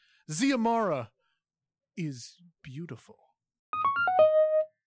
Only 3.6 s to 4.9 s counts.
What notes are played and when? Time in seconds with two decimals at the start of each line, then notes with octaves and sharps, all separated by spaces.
3.73 D#6
3.85 C#6
3.96 F6
4.07 F#5
4.19 D#5